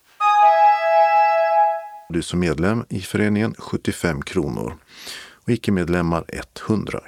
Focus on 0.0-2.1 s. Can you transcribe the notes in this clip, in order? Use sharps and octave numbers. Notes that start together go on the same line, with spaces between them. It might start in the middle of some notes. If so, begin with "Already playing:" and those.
G#5 D#6
E5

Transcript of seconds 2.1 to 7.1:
du som medlem i föreningen 75 kronor och icke-medlemmar 100